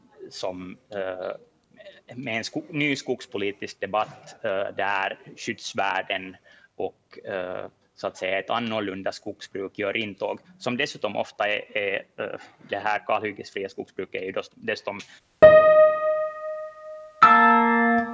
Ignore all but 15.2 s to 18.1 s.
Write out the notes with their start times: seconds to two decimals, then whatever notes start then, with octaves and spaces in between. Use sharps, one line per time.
15.42 D#5
17.23 A#3 A5 E6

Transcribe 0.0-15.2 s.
som eh, med en sko ny skogspolitisk debatt eh, där skyddsvärden och eh, så att säga ett annorlunda skogsbruk gör intåg, som dessutom ofta är, är eh, det här kalhyggesfria skogsbruket är ju dessutom